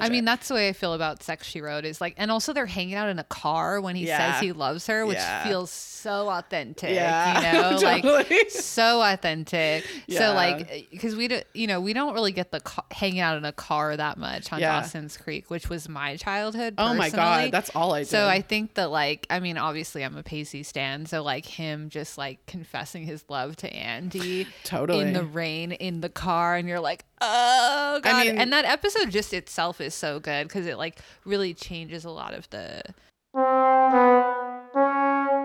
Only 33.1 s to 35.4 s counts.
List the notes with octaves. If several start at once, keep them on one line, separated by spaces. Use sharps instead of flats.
C4
B3
C#4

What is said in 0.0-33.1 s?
I mean, that's the way I feel about Sex She Wrote. Is like, and also they're hanging out in a car when he Yeah. says he loves her, which Yeah. feels so authentic. Yeah, you know, totally. like so authentic. So like, because we, do, you know, we don't really get the ca- hanging out in a car that much on. Dawson's Creek, which was my childhood. Oh my god, that's all I did. So I think that like I mean obviously I'm a Pacey stan so like him just like confessing his love to Andie Totally. in the rain in the car and you're like oh god mean- and that episode just itself is so good because it like really changes a lot of the